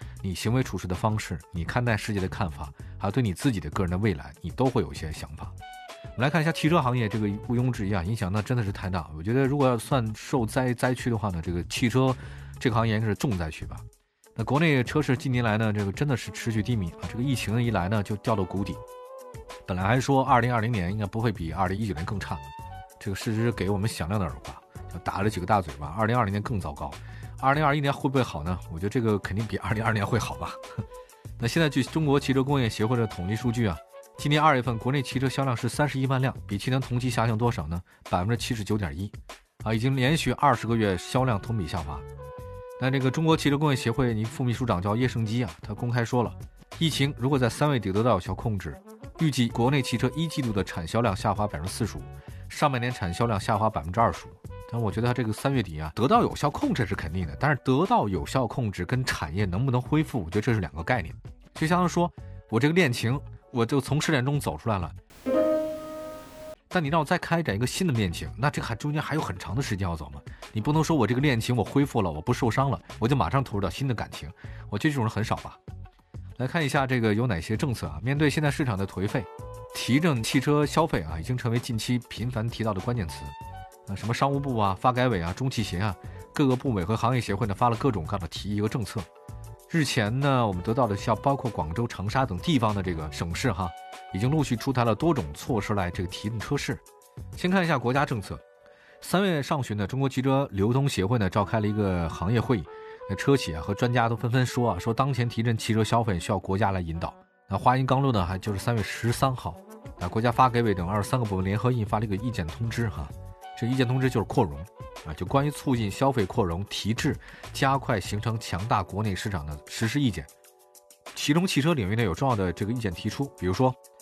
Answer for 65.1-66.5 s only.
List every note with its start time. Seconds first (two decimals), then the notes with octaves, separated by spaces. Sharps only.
65.26 C4
65.34 D#4